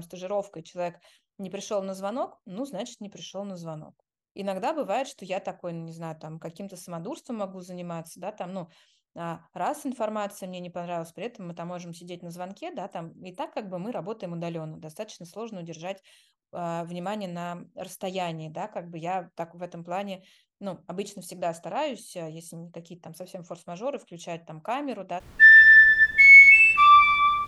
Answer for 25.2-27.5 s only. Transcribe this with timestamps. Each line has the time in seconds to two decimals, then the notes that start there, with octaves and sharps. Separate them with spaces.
25.40 A6
26.18 C#7
26.51 E7
26.77 D6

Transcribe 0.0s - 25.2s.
стажировка, и человек не пришел на звонок, ну, значит, не пришел на звонок. Иногда бывает, что я такой, не знаю, там, каким-то самодурством могу заниматься, да, там, ну, а, раз информация мне не понравилась, при этом мы там можем сидеть на звонке, да, там, и так как бы мы работаем удаленно, достаточно сложно удержать э, внимание на расстоянии, да, как бы я так в этом плане, ну, обычно всегда стараюсь, а, если не какие-то там совсем форс-мажоры, включать там камеру, да,